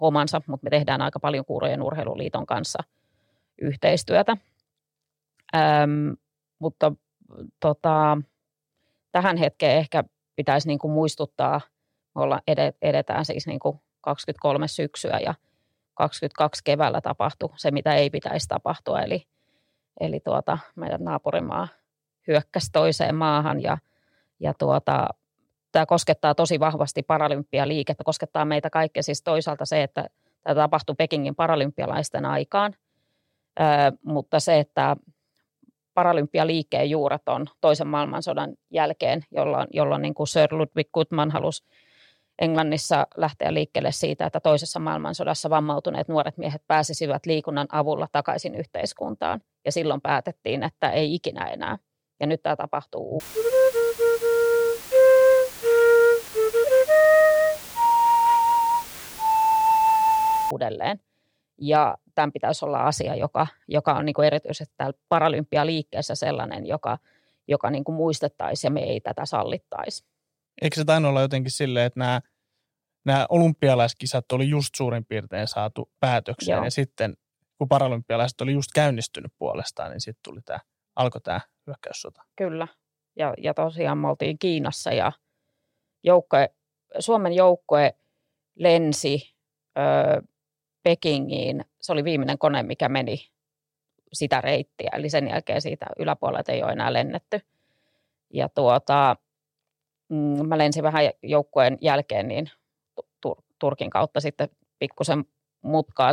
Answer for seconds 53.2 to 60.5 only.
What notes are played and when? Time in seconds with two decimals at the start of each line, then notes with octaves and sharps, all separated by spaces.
53.35 A4
53.43 A#4
53.51 C5
53.74 A#4
53.99 A#4
54.21 A#4
54.92 C5
55.64 A#4
56.35 A4
56.53 A#4
56.65 D5
56.70 C5
56.88 D#5
57.77 A#5
59.19 A5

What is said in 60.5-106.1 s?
uudelleen. Ja tämän pitäisi olla asia, joka, joka on niin kuin erityisesti täällä paralympialiikkeessä sellainen, joka, joka niin kuin muistettaisiin ja me ei tätä sallittaisi. Eikö se tainnut olla jotenkin silleen, että nämä, nämä olympialaiskisat oli just suurin piirtein saatu päätökseen Joo. ja sitten kun paralympialaiset oli just käynnistynyt puolestaan, niin sitten tuli tämä, alkoi tämä hyökkäyssota. Kyllä, ja, ja tosiaan me oltiin Kiinassa ja joukkoe, Suomen joukkue lensi ö, Pekingiin. Se oli viimeinen kone, mikä meni sitä reittiä, eli sen jälkeen siitä yläpuolelta ei ole enää lennetty. Ja tuota, mm, mä lensin vähän joukkueen jälkeen niin Turkin kautta sitten pikkusen mutkaa